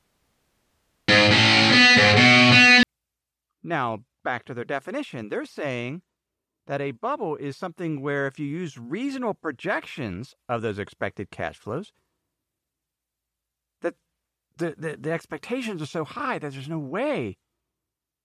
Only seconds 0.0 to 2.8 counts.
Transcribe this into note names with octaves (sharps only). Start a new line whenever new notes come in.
G#2
A2 C#4
B3
G#2
B2
B3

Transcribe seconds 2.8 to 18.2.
Now, back to their definition, they're saying that a bubble is something where if you use reasonable projections of those expected cash flows, that the, the, the expectations are so high that there's no way